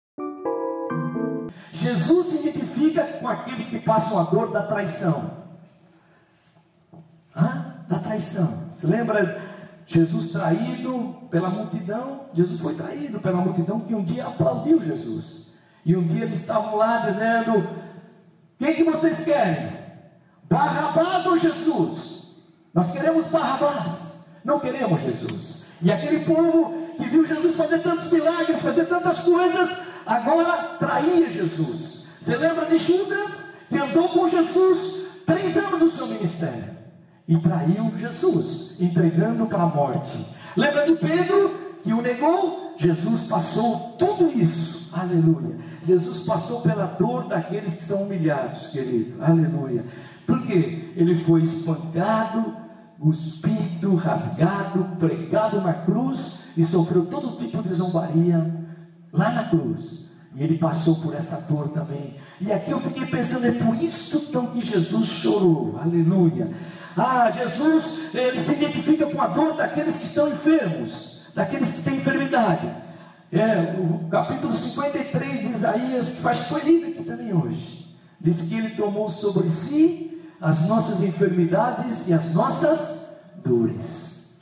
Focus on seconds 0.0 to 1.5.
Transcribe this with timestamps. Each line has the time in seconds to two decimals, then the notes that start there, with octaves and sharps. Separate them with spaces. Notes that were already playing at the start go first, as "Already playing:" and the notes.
0.18 D4 F#4 D6
0.45 E4 A#4 C5 G#5 B5
0.90 D#3 E3 B3 C6 D6 G6
1.14 A#3 C4 E4 A4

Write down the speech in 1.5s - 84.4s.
Jesus se identifica com aqueles que passam a dor da traição. Hã? Da traição. Você lembra Jesus traído pela multidão? Jesus foi traído pela multidão que um dia aplaudiu Jesus. E um dia eles estavam lá dizendo: Quem que vocês querem? Barrabás ou Jesus? Nós queremos Barrabás, não queremos Jesus. E aquele povo que viu Jesus fazer tantos milagres, fazer tantas coisas, agora traía Jesus. Você lembra de Judas, que andou com Jesus três anos do seu ministério e traiu Jesus, entregando para a morte. Lembra de Pedro, que o negou? Jesus passou tudo isso, aleluia. Jesus passou pela dor daqueles que são humilhados, querido, aleluia. Porque ele foi espancado, cuspido, rasgado, pregado na cruz e sofreu todo tipo de zombaria lá na cruz. E ele passou por essa dor também. E aqui eu fiquei pensando, é por isso então que Jesus chorou, aleluia. Ah, Jesus, ele se identifica com a dor daqueles que estão enfermos, daqueles que têm enfermidade. É, o capítulo 53 de Isaías, que acho que foi lido aqui também hoje, diz que ele tomou sobre si as nossas enfermidades e as nossas dores.